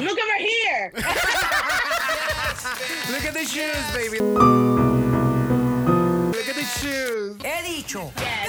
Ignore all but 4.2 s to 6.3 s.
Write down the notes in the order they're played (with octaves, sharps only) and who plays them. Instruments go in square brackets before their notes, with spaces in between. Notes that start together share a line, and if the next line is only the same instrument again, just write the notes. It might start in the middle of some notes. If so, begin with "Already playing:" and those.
Already playing: [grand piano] G#3 B3
D#6
B2 D6
C2
C2
B3
F3 D#6